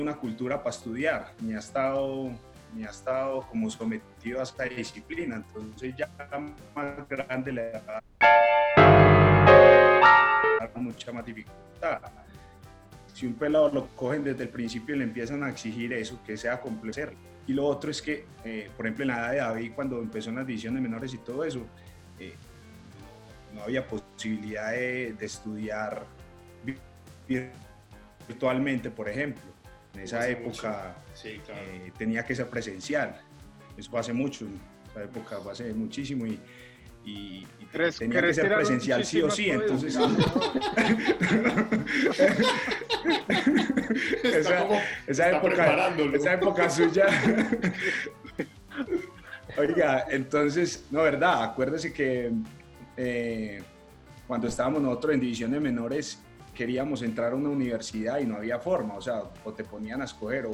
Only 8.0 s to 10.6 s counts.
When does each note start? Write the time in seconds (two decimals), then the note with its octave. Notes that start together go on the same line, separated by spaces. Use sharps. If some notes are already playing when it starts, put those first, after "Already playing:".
8.21 D5 F5 A5 G#6 C#7
8.77 G1 D#3 F#4 G#4 E5 F5
9.47 F#4 G#4 C5 C#5 D#5 G#5
10.02 A5 A#5 D6 E6 F6 A#6
10.44 A4